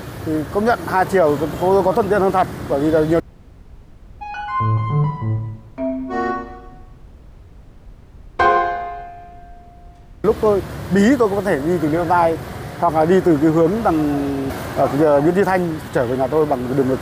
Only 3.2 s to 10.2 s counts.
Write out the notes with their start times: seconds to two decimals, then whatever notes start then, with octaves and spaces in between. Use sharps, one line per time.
4.21 G#5
4.34 F#6
4.48 C6
4.60 A2
4.77 C6
4.90 D3
5.04 B5
5.21 A2
5.78 C4 E5
6.09 A#2 F#4
8.39 F4 G#4 C5 F#5 G5 C6